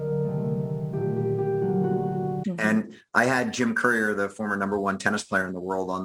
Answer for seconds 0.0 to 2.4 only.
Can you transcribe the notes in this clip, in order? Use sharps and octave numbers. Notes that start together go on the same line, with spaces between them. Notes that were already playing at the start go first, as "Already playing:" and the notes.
Already playing: D3 F#3 A#4 D#5
C3 D#3 A3
A#2 A3 G4
G4
G4
D3 F#3 A#3 F#4
F#4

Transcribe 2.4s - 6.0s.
Mm-hmm. And I had Jim Courier, the former number one tennis player in the world on